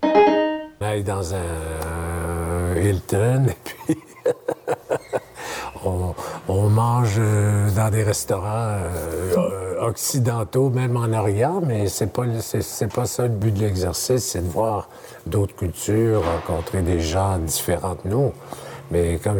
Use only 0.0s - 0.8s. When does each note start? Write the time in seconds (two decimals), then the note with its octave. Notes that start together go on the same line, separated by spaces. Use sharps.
0.03 D#4
0.15 G#4
0.27 D#4